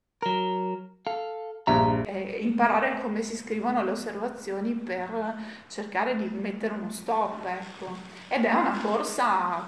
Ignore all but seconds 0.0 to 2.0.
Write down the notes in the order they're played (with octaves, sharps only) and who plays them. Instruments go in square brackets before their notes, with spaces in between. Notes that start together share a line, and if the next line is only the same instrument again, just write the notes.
[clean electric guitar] F#3 A#4
A4 F5
[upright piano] A#1 G2 [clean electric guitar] E5 A#5